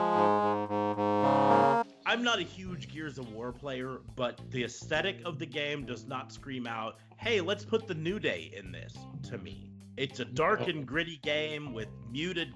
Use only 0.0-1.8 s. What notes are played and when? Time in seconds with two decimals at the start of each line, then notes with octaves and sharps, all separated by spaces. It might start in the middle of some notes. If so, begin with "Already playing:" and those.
Already playing: F3 G#3
0.14 G#2
0.42 G#2
0.68 G#2
0.96 G#2
1.22 C#3
1.49 A#3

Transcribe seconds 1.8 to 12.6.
I'm not a huge Gears of War player, but the aesthetic of the game does not scream out, "Hey, let's put the New Day in this." To me, it's a dark and gritty game with muted